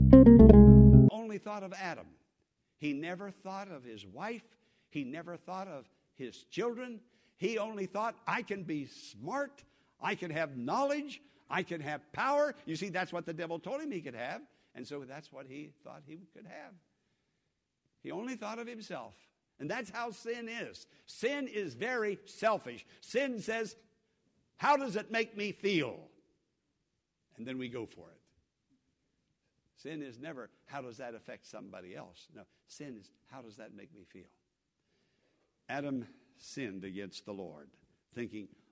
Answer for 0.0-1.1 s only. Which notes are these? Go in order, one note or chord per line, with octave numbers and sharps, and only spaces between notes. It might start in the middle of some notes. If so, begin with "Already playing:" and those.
Already playing: C2
C3 C4
A#3
C2 A3
A3
G#3
C3
C3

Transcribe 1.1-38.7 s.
only thought of Adam. He never thought of his wife. He never thought of his children. He only thought, I can be smart. I can have knowledge. I can have power. You see, that's what the devil told him he could have. And so that's what he thought he could have. He only thought of himself. And that's how sin is. Sin is very selfish. Sin says, How does it make me feel? And then we go for it. Sin is never, How does that affect somebody else? No, sin is, How does that make me feel? Adam sinned against the Lord, thinking